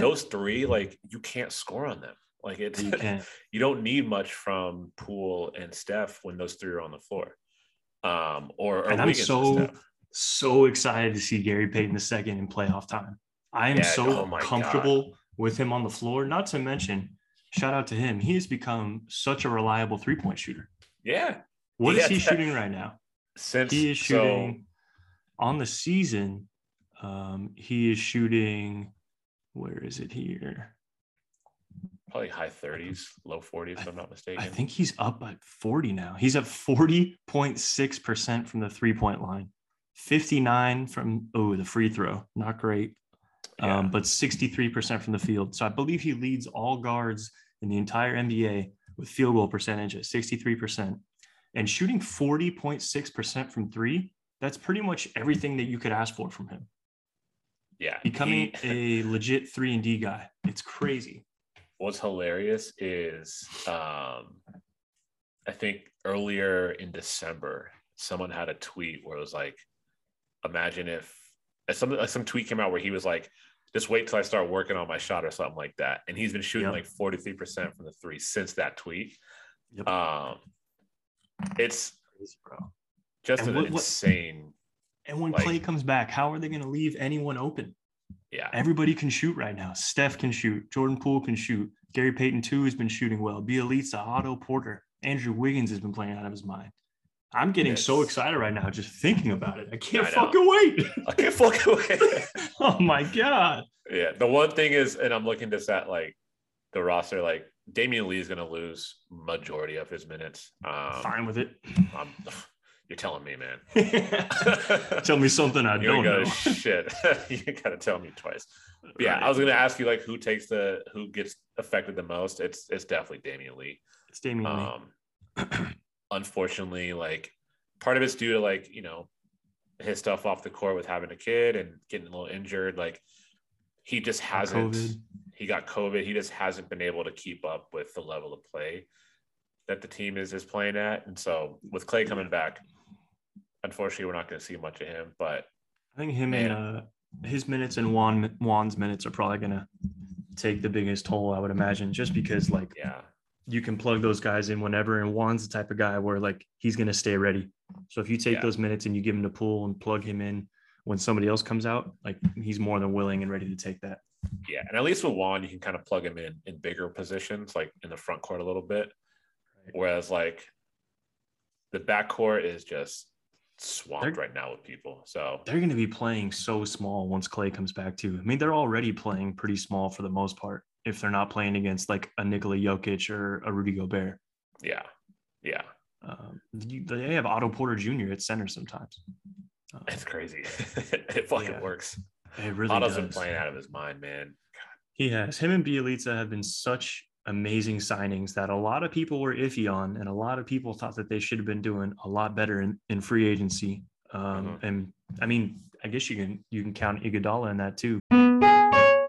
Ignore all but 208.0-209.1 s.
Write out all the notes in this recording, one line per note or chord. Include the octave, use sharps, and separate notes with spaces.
B3
G#4
C#5